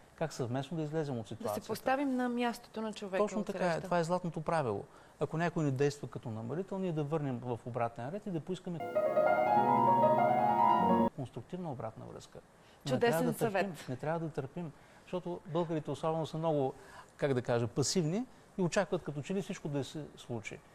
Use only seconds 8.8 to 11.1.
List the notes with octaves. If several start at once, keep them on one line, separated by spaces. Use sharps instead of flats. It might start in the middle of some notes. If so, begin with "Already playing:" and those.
Already playing: G#2 F3 B3 F5
D#5
C#5
D#5
F5
F#5
G#5
B2 G#3 B3 A#5
B5
A#5
C#5
D#5
F5
F#5
G#5
A#5
B5
A#5
F#2 F3 A#3
C#5